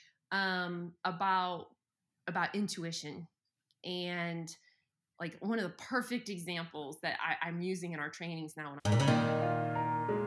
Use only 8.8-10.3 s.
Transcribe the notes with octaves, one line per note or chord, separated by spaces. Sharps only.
G#2
A#2
C#3
A#2 D#3
F4
A#4
G#3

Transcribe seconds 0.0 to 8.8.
um about about intuition and like one of the perfect examples that I, I'm using in our trainings now when